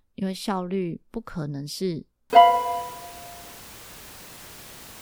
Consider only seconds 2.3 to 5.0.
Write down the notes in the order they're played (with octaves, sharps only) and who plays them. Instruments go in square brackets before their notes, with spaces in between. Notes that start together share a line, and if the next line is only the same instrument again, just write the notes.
[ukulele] B4 C5 F5 B5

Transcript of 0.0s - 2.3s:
因为效率不可能是